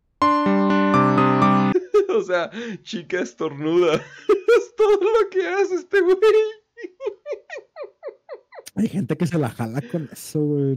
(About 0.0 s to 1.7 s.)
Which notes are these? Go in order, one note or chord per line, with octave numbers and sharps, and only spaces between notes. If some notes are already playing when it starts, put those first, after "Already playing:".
D4 C6
G3
D4
C3 D6
C3 D#6
G3 D6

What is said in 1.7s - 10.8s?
o sea, chica estornuda. es todo lo que hace este güey. Hay gente que se la jala con eso, güey.